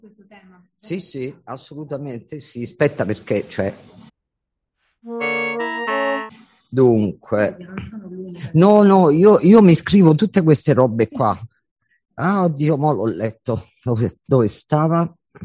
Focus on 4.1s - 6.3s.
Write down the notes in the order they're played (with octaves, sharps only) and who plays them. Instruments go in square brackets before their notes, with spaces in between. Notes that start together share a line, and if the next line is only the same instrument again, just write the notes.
[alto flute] A#3
[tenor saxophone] D3 [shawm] C#5
[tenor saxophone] E4 [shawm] A#5
[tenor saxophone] A3 [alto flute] C#4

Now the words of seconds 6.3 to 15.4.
Dunque, no, no, io, io, mi scrivo tutte queste robe qua. Ah, oddio, mo l'ho letto. Dove, dove stava?